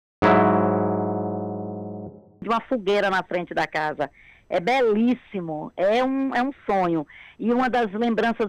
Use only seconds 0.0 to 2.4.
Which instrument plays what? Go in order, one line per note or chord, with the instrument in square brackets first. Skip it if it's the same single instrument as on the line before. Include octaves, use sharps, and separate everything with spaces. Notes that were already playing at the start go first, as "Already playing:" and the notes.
[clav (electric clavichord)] G#2 F#3 E4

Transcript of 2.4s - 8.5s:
de uma fogueira na frente da casa. É belíssimo, é um, é um sonho. E uma das lembranças